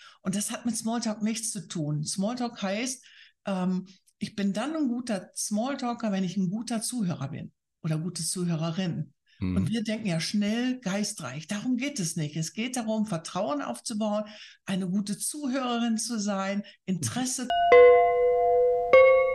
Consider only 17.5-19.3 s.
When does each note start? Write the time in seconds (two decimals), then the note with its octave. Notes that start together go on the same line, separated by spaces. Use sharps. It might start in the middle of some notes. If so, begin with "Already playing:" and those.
Already playing: F5
17.72 B4
18.93 C5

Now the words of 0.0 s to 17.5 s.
Und das hat mit Smalltalk nichts zu tun. Smalltalk heißt, ähm, ich bin dann ein guter Smalltalker, wenn ich ein guter Zuhörer bin oder gute Zuhörerin. Mhm. Und wir denken ja schnell, geistreich. Darum geht es nicht. Es geht darum, Vertrauen aufzubauen, eine gute Zuhörerin zu sein, Interesse mhm.